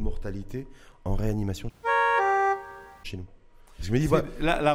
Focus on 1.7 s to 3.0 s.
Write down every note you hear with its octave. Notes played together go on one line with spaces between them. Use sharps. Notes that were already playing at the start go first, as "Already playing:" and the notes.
A#4 C#5
G4